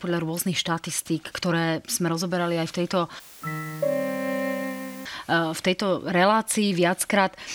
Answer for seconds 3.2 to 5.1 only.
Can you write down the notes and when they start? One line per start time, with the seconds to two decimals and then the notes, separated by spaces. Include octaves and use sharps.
3.43 D#3 E6 B6
3.82 G3 C4 C#5 D5